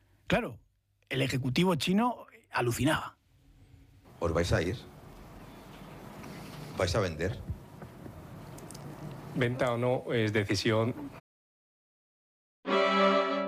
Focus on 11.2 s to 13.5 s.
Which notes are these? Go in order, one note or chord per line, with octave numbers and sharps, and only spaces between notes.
G3 C#4 D5 E5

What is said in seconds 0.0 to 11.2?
Claro, el ejecutivo chino alucinaba. ¿Os vais a ir? ¿Vais a vender? Venta o no es decisión,